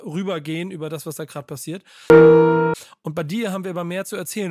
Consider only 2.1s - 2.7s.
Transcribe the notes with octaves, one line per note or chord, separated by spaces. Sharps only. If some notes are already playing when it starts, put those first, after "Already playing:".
Already playing: E3 A#4